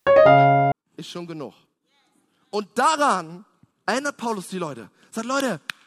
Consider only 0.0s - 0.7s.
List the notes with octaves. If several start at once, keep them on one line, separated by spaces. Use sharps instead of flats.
C#5
D#5
C#3 F5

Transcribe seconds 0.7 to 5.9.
ist schon genug. Und daran Erinnert Paulus die Leute. Sagt, Leute,